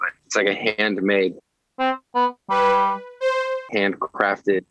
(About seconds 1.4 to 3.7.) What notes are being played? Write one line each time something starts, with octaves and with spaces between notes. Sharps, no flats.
C4
B3
G3 B4
C5